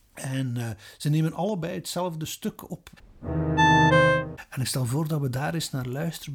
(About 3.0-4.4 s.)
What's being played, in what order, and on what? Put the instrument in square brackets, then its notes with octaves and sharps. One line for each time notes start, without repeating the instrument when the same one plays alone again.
[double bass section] E2 C3 D#3
[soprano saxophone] A5
C5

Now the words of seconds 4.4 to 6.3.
En ik stel voor dat we daar eens naar luisteren.